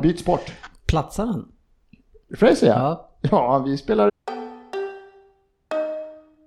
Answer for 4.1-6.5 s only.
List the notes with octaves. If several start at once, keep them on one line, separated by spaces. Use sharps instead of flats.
B3 A4 G5
G4
D#4